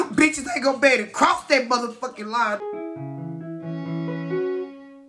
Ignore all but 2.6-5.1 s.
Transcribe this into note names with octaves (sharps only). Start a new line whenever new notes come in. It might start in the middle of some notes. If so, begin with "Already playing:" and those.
Already playing: G#4
E4
C#3
E3
E4
E3 C#4
E3
B4
F#4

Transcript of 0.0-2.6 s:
bitches ain't gonna be able to cross that motherfucking line